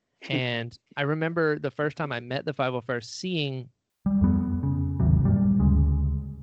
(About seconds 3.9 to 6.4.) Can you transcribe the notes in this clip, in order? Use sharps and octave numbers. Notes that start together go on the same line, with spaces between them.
G3
F2 B3
C#3
G#1 D#2 C3 F#3
G2 A#2 G3
D2 C#3 G#3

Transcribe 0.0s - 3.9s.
And I remember the first time I met the 501st seeing